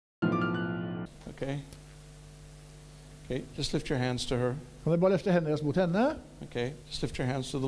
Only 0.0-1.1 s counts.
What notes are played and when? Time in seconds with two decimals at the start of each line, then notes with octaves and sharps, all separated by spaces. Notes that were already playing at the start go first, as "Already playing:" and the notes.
0.22 B1 A2 F3 B3 F4 F6
0.32 D6
0.41 F6
0.54 F#6